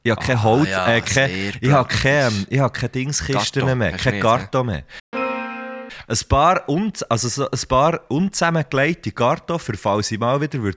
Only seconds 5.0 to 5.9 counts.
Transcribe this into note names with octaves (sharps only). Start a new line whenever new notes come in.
A#3 C4 C5 E6 D#7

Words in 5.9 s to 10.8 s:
Ein paar, un, also so ein paar unzusammengelegte Karton, für falls ich mal wieder würde